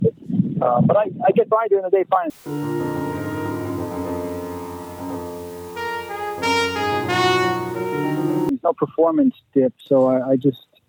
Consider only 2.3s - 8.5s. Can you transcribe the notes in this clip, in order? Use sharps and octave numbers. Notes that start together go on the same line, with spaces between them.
D3 A#4
A#2
F2
F#2
G#2
F#2
G#2
F#2
F2
F#2
F2
F#2
F2
A#4
G#4
F2
F#2 A#4
F#2
G#2 G#4
B2
F#3
F3 F#4
F#3
F#3 A#4
D3
D#3
F3
F#3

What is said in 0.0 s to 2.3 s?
But uh, but I, I get by during the day fine.